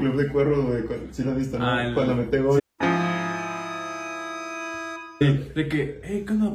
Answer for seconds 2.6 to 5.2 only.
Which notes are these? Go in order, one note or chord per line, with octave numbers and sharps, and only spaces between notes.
G#2 F3 E4 D#6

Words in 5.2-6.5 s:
Sí, de que, hey, ¿qué onda?